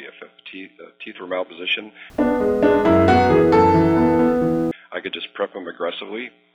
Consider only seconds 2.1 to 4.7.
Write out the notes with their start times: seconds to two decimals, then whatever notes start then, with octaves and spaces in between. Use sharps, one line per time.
2.18 B3 D4
2.40 G#3
2.63 G#3 D4
2.85 F#2 E4
3.08 B3 F#4
3.30 E3 G#4
3.52 F#2 A4
3.74 E3
3.96 B3
4.19 B3
4.41 E3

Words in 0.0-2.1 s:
If, if teeth, uh, teeth were malpositioned,